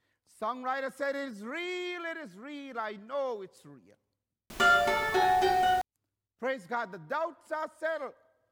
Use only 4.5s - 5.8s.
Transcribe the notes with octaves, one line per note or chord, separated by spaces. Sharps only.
D5 F5
A4 A5
F#4 G#5
F#4 G5
F#5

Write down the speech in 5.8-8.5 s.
Praise God, the doubts are settled,